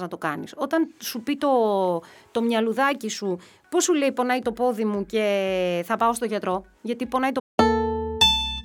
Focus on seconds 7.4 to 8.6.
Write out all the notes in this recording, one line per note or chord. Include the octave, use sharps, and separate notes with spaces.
D#2 A#3 A4
C2 A5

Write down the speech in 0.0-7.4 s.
να το κάνεις. Όταν σου πει το, το μυαλουδάκι σου, πώς σου λέει πονάει το πόδι μου και θα πάω στο γιατρό, γιατί πονάει το